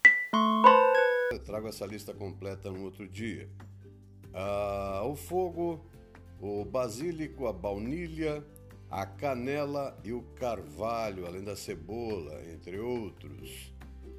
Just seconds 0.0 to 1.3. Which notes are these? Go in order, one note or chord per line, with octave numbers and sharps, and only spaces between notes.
B6
A3 C6 C#6
B4 C5 A5 B5 C6
B4 G#6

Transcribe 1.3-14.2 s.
Eu trago essa lista completa no outro dia. Ah, o fogo, o basílico, a baunilha, a canela e o carvalho, além da cebola, entre outros.